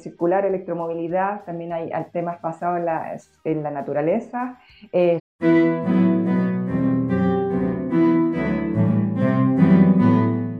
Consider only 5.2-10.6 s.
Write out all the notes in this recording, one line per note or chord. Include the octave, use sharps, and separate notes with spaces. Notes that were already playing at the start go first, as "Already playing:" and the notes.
E3 B3 E4 B4
A2 F#3 B3 E4
B2 F#3 B3
E2 B2 G3 C4
F#2 F#3 C4 G4
D2 C3 F#3 B3
E3 B3 E4
D2 D3 F#3 B3 E4
A2 E3 G3
C3 G3 C4
F#2 E3 G3 B3
A2 E3 B3